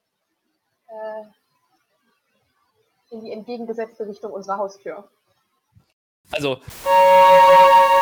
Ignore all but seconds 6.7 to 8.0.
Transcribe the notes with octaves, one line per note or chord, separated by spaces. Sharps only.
C#5 A#5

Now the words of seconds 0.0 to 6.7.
Äh, in die entgegengesetzte Richtung unserer Haustür. Also,